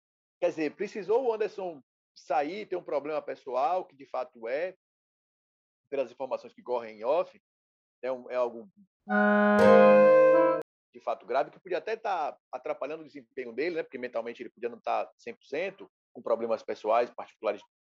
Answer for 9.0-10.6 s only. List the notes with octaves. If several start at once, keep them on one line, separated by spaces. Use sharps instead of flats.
G#3 F#5
D#3 A#3 C5
E4